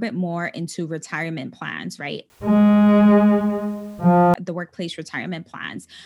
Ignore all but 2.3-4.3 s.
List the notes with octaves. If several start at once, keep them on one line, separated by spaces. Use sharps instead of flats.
G#3
F3